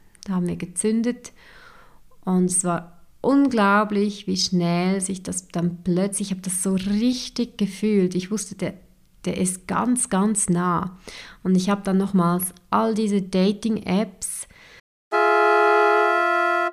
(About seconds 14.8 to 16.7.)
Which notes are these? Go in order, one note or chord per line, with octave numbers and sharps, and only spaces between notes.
F4 G#4 E5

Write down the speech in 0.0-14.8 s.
Da haben wir gezündet und es war unglaublich, wie schnell sich das dann plötzlich, ich habe das so richtig gefühlt. Ich wusste, der, der ist ganz, ganz nah. Und ich habe dann nochmals all diese Dating-Apps